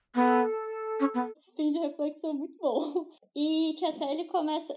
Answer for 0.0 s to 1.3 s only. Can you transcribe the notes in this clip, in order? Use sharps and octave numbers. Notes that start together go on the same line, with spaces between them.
B3 A4
C#4
B3